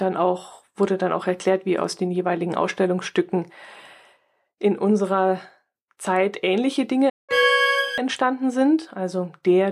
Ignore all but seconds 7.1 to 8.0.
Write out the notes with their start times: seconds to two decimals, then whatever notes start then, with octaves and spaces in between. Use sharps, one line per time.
7.31 B4 C#5 G6 G#6